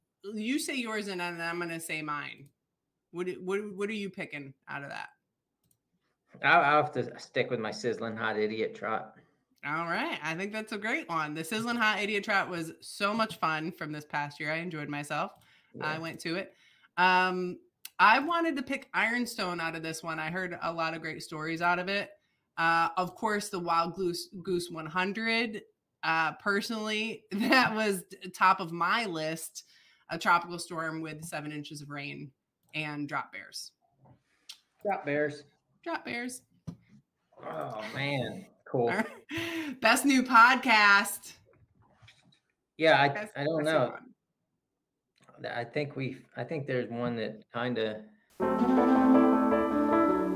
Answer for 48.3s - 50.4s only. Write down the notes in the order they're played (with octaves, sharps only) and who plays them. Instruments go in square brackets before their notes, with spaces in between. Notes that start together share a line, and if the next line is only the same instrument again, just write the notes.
[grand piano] F#3 A3 C4
[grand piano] A3 [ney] B3
[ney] C4
[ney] B3 [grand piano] E4 A4 D5
[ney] C4
[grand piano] A3
E4 A4 D5
A3
E4 A4 D5
[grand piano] A3 [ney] D4
[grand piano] E4 A4 D5
F#3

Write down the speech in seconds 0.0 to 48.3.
you say yours, and I'm going to say mine. What what what are you picking out of that? I'll, I'll have to stick with my sizzling hot idiot trot. All right. I think that's a great one. The Sizzling Hot Idiot Trot was so much fun from this past year. I enjoyed myself. Yeah. I went to it. Um, I wanted to pick Ironstone out of this one. I heard a lot of great stories out of it. Uh, of course, the Wild Goose, Goose 100. Uh, personally, that was top of my list. A tropical storm with seven inches of rain and drop bears. Drop bears. Drop Bears. Oh man, cool. Best new podcast. Yeah, I, Best, I don't know. I think we I think there's one that kind of